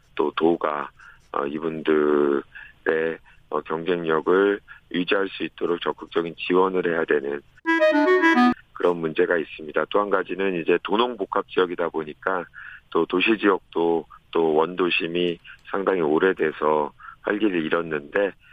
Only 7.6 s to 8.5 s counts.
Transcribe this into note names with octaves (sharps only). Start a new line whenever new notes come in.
E4
D#5
D4
F#4
E4
B3